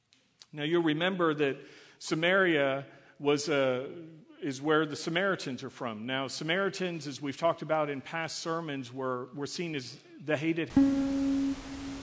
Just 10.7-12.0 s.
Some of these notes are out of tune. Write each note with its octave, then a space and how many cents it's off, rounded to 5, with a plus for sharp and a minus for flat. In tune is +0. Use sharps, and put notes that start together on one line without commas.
C#4 -20